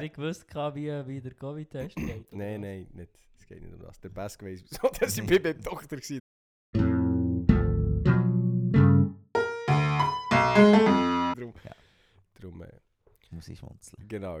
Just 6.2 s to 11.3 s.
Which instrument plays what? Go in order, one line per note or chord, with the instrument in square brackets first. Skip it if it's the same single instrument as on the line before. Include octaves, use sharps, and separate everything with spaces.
[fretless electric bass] F2 A2
G#1 D2 F3 A3
B2 F3 F#3
G2 C#3 A3
[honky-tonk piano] A#4
D2
B5
B1
G#3
A3
F2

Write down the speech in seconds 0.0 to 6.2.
du gewusst, wie, wie der Covid-Test geht? nein, nein, nicht. Es geht nicht um das. Der Bask weiss, wieso dass ich beim Doktor war.